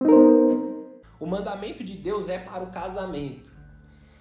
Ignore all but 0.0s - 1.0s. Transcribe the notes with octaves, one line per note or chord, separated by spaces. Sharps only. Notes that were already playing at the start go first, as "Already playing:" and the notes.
B3 C4 D#4 A#4 C5